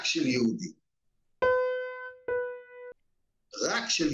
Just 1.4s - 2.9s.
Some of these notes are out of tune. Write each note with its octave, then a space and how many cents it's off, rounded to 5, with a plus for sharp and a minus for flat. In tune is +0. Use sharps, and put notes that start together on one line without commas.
B4 +40
B4 -5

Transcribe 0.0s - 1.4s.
של יהודי.